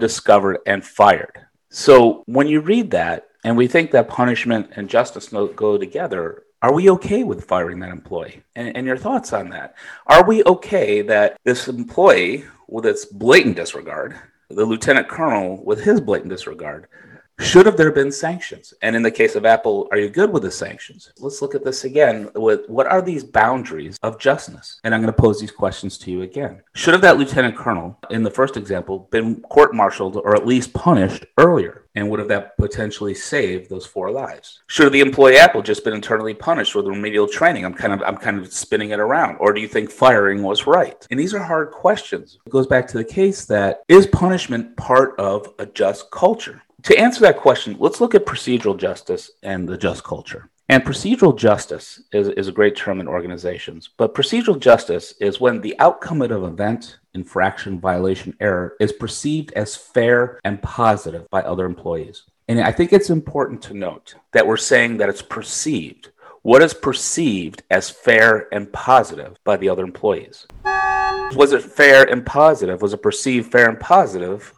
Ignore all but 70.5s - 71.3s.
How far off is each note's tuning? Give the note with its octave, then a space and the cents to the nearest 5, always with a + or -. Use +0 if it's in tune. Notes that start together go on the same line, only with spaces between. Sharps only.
G4 -30 G#5 +35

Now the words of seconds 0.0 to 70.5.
discovered and fired. So when you read that, and we think that punishment and justice go together, are we okay with firing that employee? And, and, your thoughts on that? Are we okay that this employee, with its blatant disregard, the lieutenant colonel with his blatant disregard, should have there been sanctions? And in the case of Apple, are you good with the sanctions? Let's look at this again. With what are these boundaries of justness? And I'm going to pose these questions to you again. Should have that lieutenant colonel in the first example been court-martialed or at least punished earlier? And would have that potentially saved those four lives? Should the employee Apple just been internally punished with remedial training? I'm kind of I'm kind of spinning it around. Or do you think firing was right? And these are hard questions. It goes back to the case that is punishment part of a just culture? To answer that question, let's look at procedural justice and the just culture. And procedural justice is, is a great term in organizations, but procedural justice is when the outcome of an event, infraction, violation, error is perceived as fair and positive by other employees. And I think it's important to note that we're saying that it's perceived what is perceived as fair and positive by the other employees?